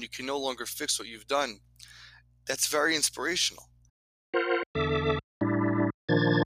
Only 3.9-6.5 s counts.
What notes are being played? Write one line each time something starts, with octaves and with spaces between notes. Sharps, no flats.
F4 A#4 C5 F#5
E2 D3 A4 E5 D6
A2 G3 D4 E4
A#2 D#3 F3 D4 G#6 A6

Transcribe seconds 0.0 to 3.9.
you can no longer fix what you've done, that's very inspirational.